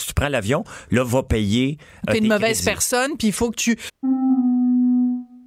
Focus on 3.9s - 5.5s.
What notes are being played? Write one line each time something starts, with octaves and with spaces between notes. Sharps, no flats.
C4
B3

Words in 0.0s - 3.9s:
Si tu prends l'avion, là, va payer. euh, T'es une mauvaise crédits. personne, puis il faut que tu...